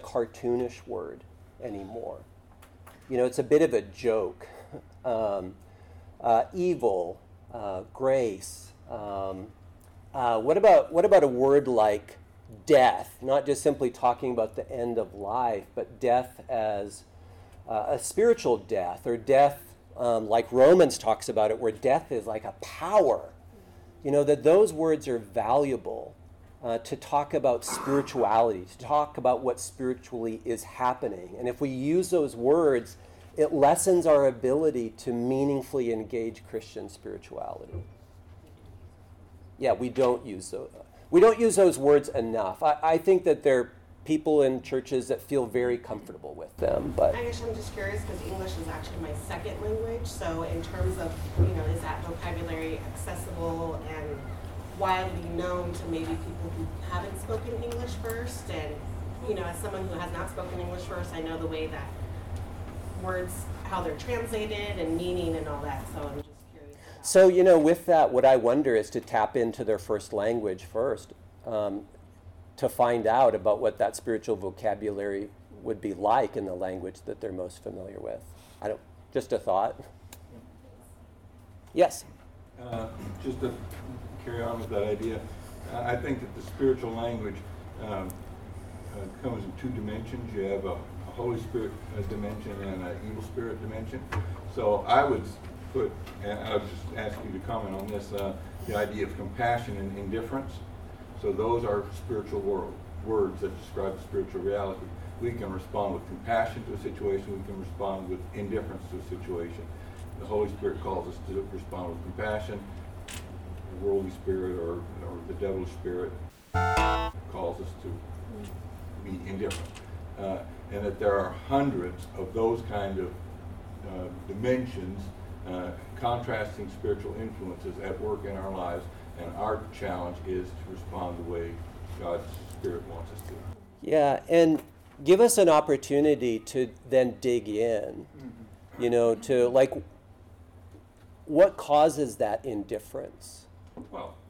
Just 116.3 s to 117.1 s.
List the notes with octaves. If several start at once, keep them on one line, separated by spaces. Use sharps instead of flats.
F#2 A4 F5 F#5
B1 E3 A3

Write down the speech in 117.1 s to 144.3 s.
calls us to be indifferent. Uh, and that there are hundreds of those kind of uh, dimensions, uh, contrasting spiritual influences at work in our lives, and our challenge is to respond the way God's Spirit wants us to. Yeah, and give us an opportunity to then dig in, you know, to like what causes that indifference? Well,